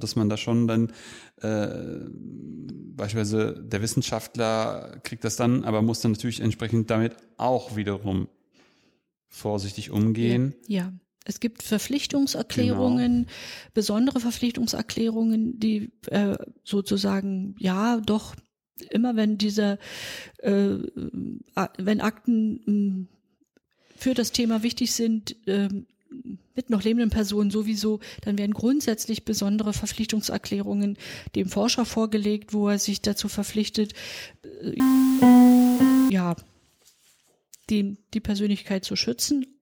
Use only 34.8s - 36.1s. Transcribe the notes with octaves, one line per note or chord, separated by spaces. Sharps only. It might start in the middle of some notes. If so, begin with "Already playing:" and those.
Already playing: C4
B3
C4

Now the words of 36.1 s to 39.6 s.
ja, die, die Persönlichkeit zu schützen